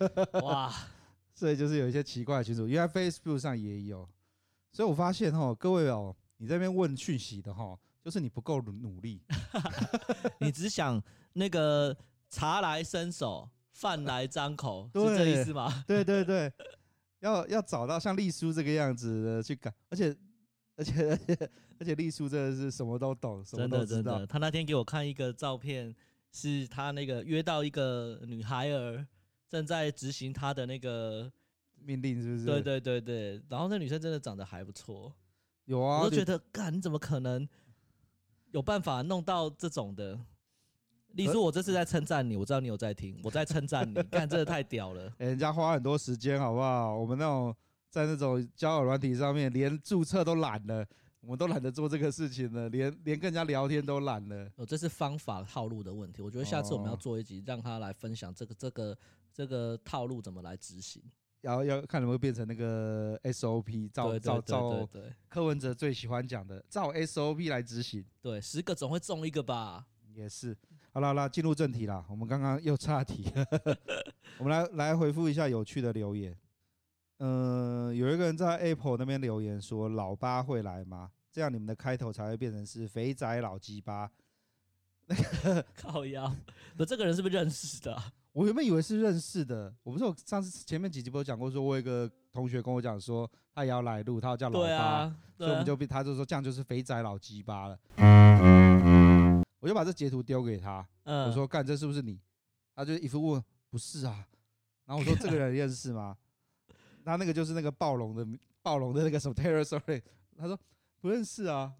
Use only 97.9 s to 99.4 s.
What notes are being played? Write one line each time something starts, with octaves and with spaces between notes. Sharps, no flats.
G#2
F#2
F2